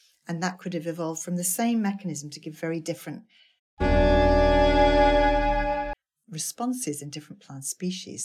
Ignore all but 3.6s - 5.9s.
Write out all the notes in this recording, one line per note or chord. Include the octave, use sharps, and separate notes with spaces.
D#1 F#2 B3 D4 G#5